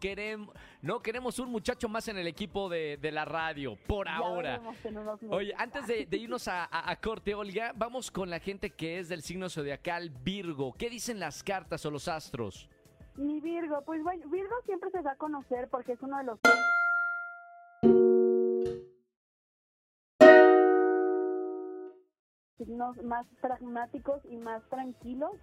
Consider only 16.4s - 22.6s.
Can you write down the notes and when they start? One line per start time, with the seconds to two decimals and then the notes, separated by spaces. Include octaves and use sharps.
16.45 F5
17.83 A#3 F#4
20.21 D#4 F#4 A#4 D#5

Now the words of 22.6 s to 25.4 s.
signos más pragmáticos y más tranquilos.